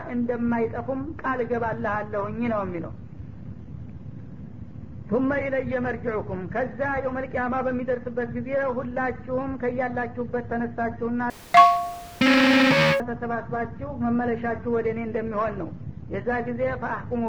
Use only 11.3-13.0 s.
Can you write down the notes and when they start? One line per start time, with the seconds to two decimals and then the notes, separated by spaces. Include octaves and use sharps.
11.54 F5 C#6
12.22 C4 C#4
12.71 D#2 C#5